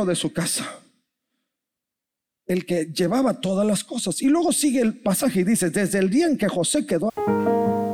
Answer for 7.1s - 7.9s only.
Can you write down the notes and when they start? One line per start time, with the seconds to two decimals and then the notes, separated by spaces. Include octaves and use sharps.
7.17 G#4
7.27 G#2 A#4
7.46 A#3
7.66 G#2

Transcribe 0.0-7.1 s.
de su casa, el que llevaba todas las cosas. Y luego sigue el pasaje y dice, desde el día en que José quedó